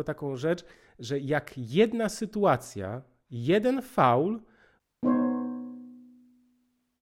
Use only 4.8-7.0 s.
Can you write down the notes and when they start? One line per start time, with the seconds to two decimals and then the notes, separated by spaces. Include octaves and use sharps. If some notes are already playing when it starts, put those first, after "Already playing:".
5.03 B3 D#4 C5 C#5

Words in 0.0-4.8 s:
taką rzecz, że jak jedna sytuacja, jeden faul